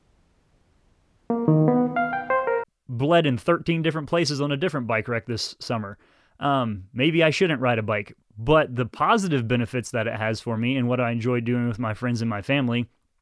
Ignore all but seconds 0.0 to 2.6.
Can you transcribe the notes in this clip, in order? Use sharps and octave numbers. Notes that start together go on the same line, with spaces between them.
A#3
D#3
B3
F5
G5
C5
A#4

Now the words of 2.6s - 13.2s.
bled in 13 different places on a different bike wreck this summer. Um, maybe I shouldn't ride a bike, but the positive benefits that it has for me and what I enjoy doing with my friends and my family